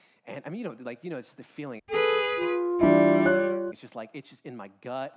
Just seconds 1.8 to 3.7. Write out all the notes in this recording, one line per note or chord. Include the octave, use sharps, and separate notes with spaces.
G#4 A4 B4
F4
E3 G3 D4 E4
C#5 F#6